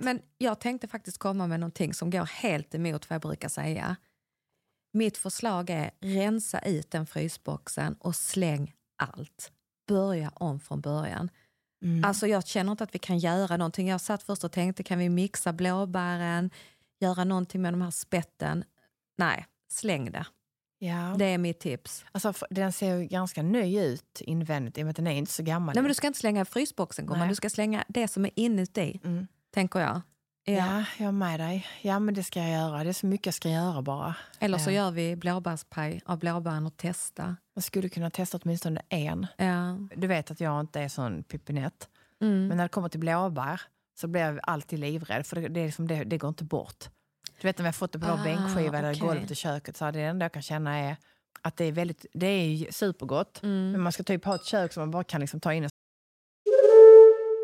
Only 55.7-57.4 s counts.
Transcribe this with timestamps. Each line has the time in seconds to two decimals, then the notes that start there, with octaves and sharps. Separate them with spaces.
56.46 G#4
56.52 C5
56.57 C#5
56.62 G#4
56.68 A4